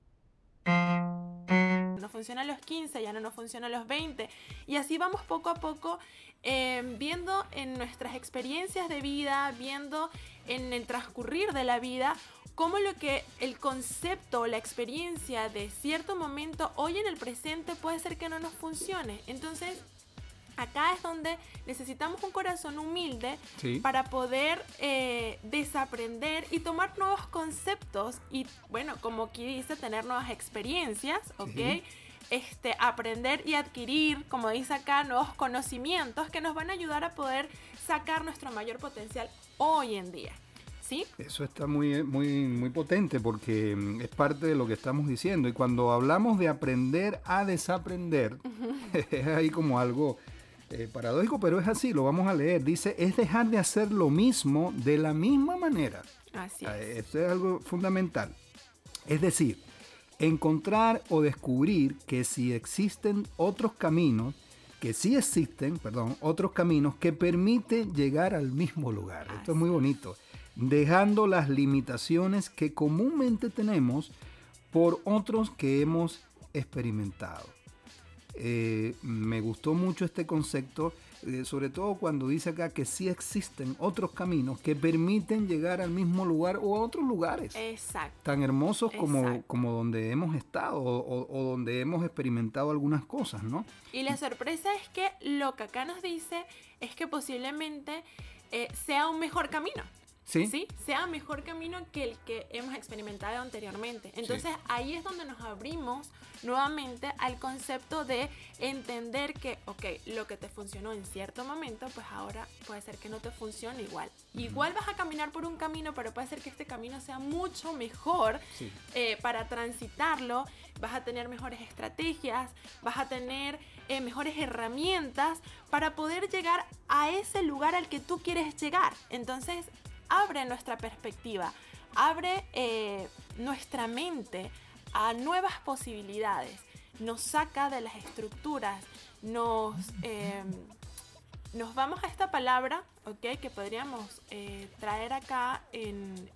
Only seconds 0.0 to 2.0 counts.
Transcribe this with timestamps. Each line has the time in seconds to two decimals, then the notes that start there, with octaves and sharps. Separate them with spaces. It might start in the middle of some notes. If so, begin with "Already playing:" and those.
0.66 F3
1.48 F#3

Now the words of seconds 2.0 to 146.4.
nos funciona a los 15 ya no nos funciona a los 20. Y así vamos poco a poco eh, viendo en nuestras experiencias de vida, viendo en el transcurrir de la vida, cómo lo que el concepto o la experiencia de cierto momento hoy en el presente puede ser que no nos funcione. Entonces, acá es donde necesitamos un corazón humilde para poder eh, desaprender y tomar nuevos conceptos y, bueno, como aquí dice, tener nuevas experiencias, ¿ok? Este, aprender y adquirir, como dice acá, nuevos conocimientos que nos van a ayudar a poder sacar nuestro mayor potencial hoy en día. ¿Sí? Eso está muy, muy, muy potente porque mm, es parte de lo que estamos diciendo. Y cuando hablamos de aprender a desaprender, es ahí como algo eh, paradójico, pero es así, lo vamos a leer. Dice, es dejar de hacer lo mismo de la misma manera. Así ah, es. Esto es algo fundamental. Es decir, encontrar o descubrir que si existen otros caminos, que sí existen, perdón, otros caminos que permiten llegar al mismo lugar. Esto es muy bonito. Dejando las limitaciones que comúnmente tenemos por otros que hemos experimentado. Eh, me gustó mucho este concepto, eh, sobre todo cuando dice acá que sí existen otros caminos que permiten llegar al mismo lugar o a otros lugares. Exacto. Tan hermosos como, como donde hemos estado o, donde hemos experimentado algunas cosas, ¿no? Y la sorpresa es que lo que acá nos dice es que posiblemente eh, sea un mejor camino. Sí. sea mejor camino que el que hemos experimentado anteriormente. Entonces ahí es donde nos abrimos nuevamente al concepto de entender que, ok, lo que te funcionó en cierto momento, pues ahora puede ser que no te funcione igual. Igual vas a caminar por un camino, pero puede ser que este camino sea mucho mejor Sí. eh, para transitarlo, vas a tener mejores estrategias, vas a tener eh, mejores herramientas para poder llegar a ese lugar al que tú quieres llegar. Entonces, abre nuestra perspectiva, abre eh, nuestra mente a nuevas posibilidades, nos saca de las estructuras, nos... eh, nos vamos a esta palabra, ¿ok? Que podríamos eh, traer acá en,